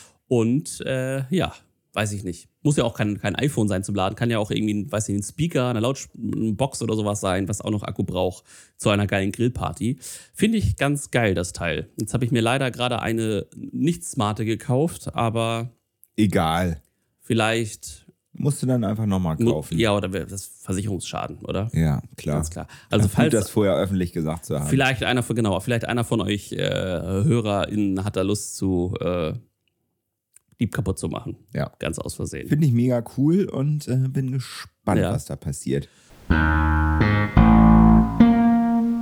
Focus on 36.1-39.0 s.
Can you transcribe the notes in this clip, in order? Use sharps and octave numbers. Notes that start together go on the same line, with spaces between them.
D#2
G#2
A1
A#3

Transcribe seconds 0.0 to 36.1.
Und äh, ja, weiß ich nicht. Muss ja auch kein, kein iPhone sein zum Laden. Kann ja auch irgendwie, weiß ich, ein Speaker, eine Lautbox oder sowas sein, was auch noch Akku braucht zu einer geilen Grillparty. Finde ich ganz geil, das Teil. Jetzt habe ich mir leider gerade eine nicht smarte gekauft, aber. Egal. Vielleicht. Musst du dann einfach nochmal kaufen. Ja, oder das Versicherungsschaden, oder? Ja, klar. Ganz klar. Also, falls. Gut, das vorher öffentlich gesagt zu haben. Vielleicht einer von, genau, vielleicht einer von euch äh, HörerInnen hat da Lust zu. Äh, Dieb kaputt zu machen. Ja. Ganz aus Versehen. Finde ich mega cool und äh, bin gespannt, ja. was da passiert.